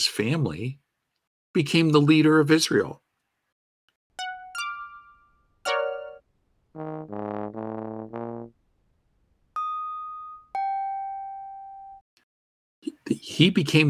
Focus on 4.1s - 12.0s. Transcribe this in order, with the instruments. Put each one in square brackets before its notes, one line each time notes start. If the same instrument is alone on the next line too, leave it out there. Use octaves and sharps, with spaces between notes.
[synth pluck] F#5
D6 F6
A#4 C#5 D5 F#5 F6
[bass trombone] D#3
G#2
A2
A#2
[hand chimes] D#6
G5